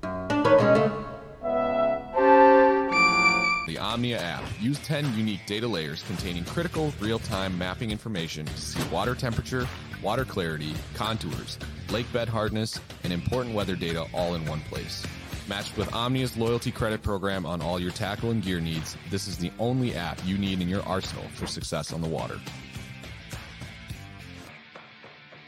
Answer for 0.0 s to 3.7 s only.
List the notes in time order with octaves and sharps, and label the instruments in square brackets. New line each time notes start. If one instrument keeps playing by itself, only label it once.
[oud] F#2
D4
D#3 B4 C#5
B2 G#3 C#4
C#3 A3
[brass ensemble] C#2 B3 E5
[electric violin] C#4 G4 [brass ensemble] C5 A5
[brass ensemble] A2 F3 F#3 [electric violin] D6 D7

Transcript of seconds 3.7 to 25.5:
the Omnia app, use 10 unique data layers containing critical real-time mapping information to see water temperature, water clarity, contours, lake bed hardness, and important weather data all in one place. Matched with Omnia's loyalty credit program on all your tackle and gear needs, this is the only app you need in your arsenal for success on the water.